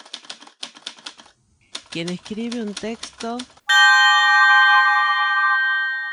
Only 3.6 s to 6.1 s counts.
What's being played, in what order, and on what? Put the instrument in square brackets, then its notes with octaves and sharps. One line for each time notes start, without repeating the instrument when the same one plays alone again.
[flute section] G#5 C6 D6 [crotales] G6 A#6 G7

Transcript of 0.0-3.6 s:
Quien escribe un texto